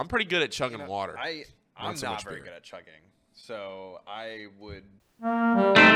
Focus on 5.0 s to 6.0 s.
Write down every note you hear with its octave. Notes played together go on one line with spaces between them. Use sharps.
A#3
G3
A3 C4 D#4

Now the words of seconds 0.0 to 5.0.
I'm pretty good at chugging water. I I'm Not so not much very beer. good at chugging, so I would